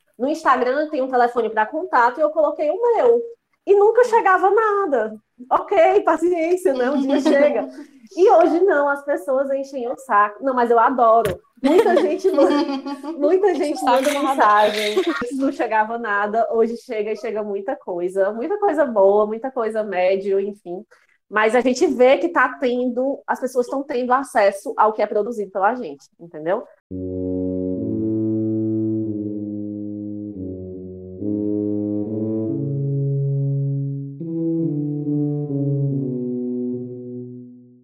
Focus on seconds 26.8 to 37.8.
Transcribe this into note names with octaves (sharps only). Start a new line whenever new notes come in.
F#2
A2
G#2
F#2
F#2
G#2
A2
C#3
E3
D3
D3
C#3
B2
B2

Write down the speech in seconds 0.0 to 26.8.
no Instagram tem um telefone para contato e eu coloquei o meu. E nunca chegava nada. Ok, paciência, né? Um dia chega. E hoje não, as pessoas enchem o saco. Não, mas eu adoro. Muita gente, muita gente manda mensagem. Não chegava nada, hoje chega e chega muita coisa, muita coisa boa, muita coisa médio, enfim. Mas a gente vê que tá tendo, as pessoas estão tendo acesso ao que é produzido pela gente, entendeu?